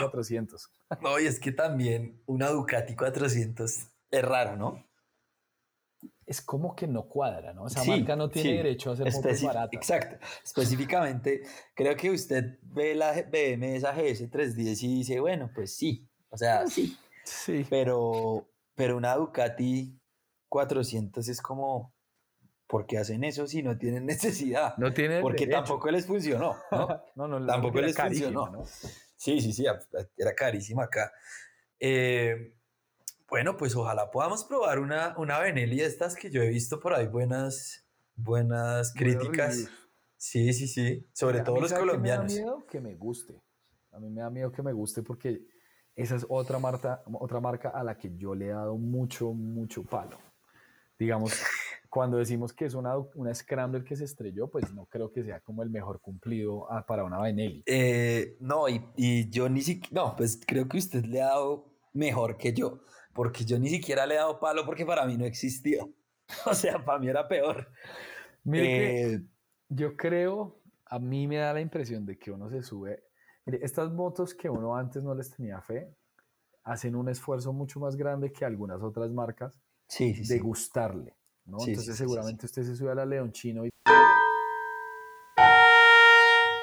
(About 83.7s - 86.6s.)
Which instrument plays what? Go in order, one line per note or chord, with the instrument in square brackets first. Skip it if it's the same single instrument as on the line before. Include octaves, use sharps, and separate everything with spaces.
[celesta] A4 A#5 [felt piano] B5 G6 A6
[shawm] A#4 [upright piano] F#5 A#5 [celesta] A5